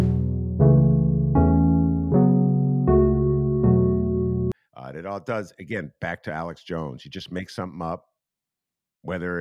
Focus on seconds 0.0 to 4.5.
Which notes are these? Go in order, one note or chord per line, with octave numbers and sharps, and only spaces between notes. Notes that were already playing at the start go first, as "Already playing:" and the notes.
Already playing: E2 B2 F#3
C#2 C#3 E3 A3
E2 E3 A3 C#4
C#3 F#3 B3
C#2 C#3 A3 F#4
E2 B2 F#3 A3 F#4